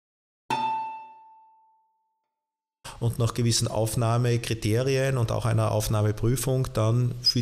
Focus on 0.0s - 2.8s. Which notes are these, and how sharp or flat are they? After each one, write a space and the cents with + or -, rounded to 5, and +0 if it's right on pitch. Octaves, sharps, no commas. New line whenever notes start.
A5 +10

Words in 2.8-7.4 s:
und nach gewissen Aufnahmekriterien und auch einer Aufnahmeprüfung dann für